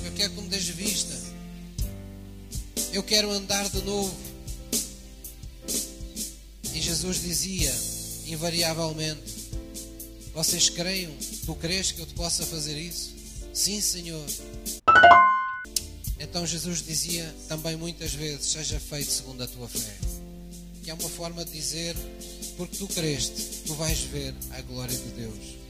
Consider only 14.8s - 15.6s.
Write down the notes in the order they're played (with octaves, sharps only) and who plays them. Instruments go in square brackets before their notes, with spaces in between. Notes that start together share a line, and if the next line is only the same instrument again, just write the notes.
[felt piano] E6
F#6
F5
C6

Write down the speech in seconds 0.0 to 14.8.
Eu quero que tu me des vista. Eu quero andar de novo. E Jesus dizia, invariavelmente: Vocês creiam? Tu crês que eu te possa fazer isso? Sim, Senhor.